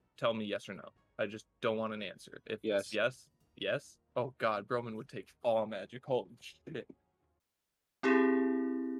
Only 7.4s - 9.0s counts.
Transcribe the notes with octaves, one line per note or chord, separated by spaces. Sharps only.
C4 E4 G4 G#4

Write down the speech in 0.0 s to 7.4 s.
Tell me yes or no. I just don't want an answer. If Yes. it's yes, yes. Oh God, Broman would take all magic. Holy shit.